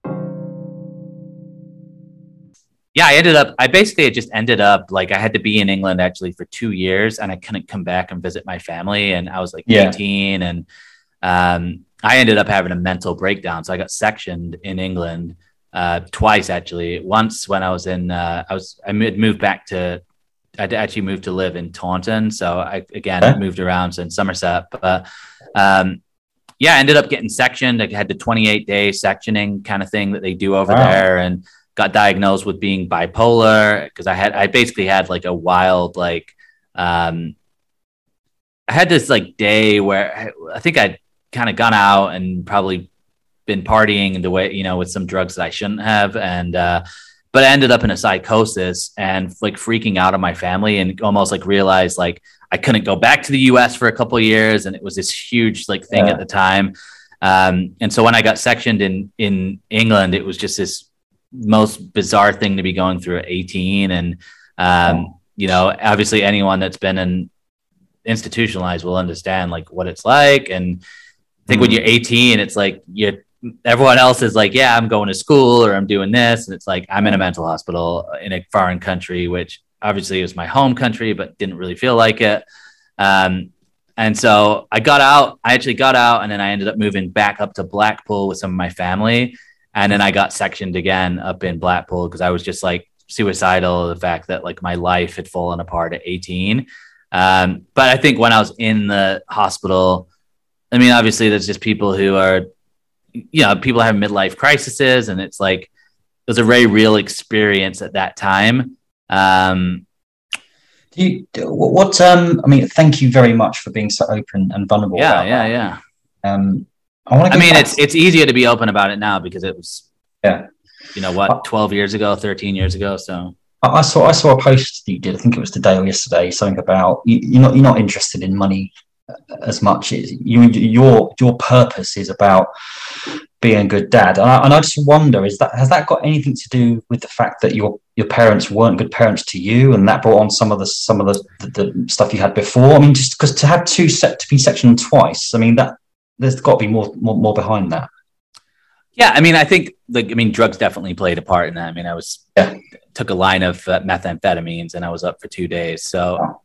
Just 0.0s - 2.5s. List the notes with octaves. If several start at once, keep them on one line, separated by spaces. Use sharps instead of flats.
C3 D#3 F#3 C#4 D#4 C5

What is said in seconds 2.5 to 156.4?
yeah, I ended up, I basically just ended up like I had to be in England actually for two years and I couldn't come back and visit my family. And I was like Yeah. 18 and um, I ended up having a mental breakdown. So I got sectioned in England uh, twice actually. Once when I was in, uh, I was I moved moved back to, I did actually moved to live in Taunton. So I again Okay. moved around in Somerset, but um, yeah, I ended up getting sectioned. I had the 28 day sectioning kind of thing that they do over Wow. there, and got diagnosed with being bipolar because I had I basically had like a wild like um, I had this like day where I, I think I'd kind of gone out and probably been partying the way you know with some drugs that I shouldn't have and uh but I ended up in a psychosis and like freaking out on my family and almost like realized like I couldn't go back to the US for a couple of years and it was this huge like thing Yeah. at the time. Um and so when I got sectioned in in England it was just this most bizarre thing to be going through at 18 and um you know obviously anyone that's been in institutionalized will understand like what it's like. And I think when Mhm. you're 18 it's like you everyone else is like yeah i'm going to school or i'm doing this. And it's like i'm in a mental hospital in a foreign country which obviously it was my home country but didn't really feel like it. Um, and so i got out i actually got out and then i ended up moving back up to blackpool with some of my family. And then i got sectioned again up in blackpool because i was just like suicidal the fact that like my life had fallen apart at 18 um, but i think when i was in the hospital i mean obviously there's just people who are you know people have midlife crises and it's like it was a very real experience at that time um Do you, what, what, um, I mean, thank you very much for being so open and vulnerable. yeah yeah that. yeah Um, I want to. i mean it's it's easier to be open about it now because it was Yeah. you know what 12 years ago 13 years ago so I I saw I saw a post that you did. I think it was today or yesterday. Something about you, you're not you're not interested in money uh, as much. It's, you your your purpose is about being a good dad. And I, and I just wonder is that has that got anything to do with the fact that your your parents weren't good parents to you, and that brought on some of the some of the, the, the stuff you had before. I mean, just because to have two set to be sectioned twice. I mean that there's got to be more, more more behind that. Yeah, I mean, I think like I mean, drugs definitely played a part in that. I mean, I was Yeah. took a line of uh, methamphetamines and I was up for two days, so Wow.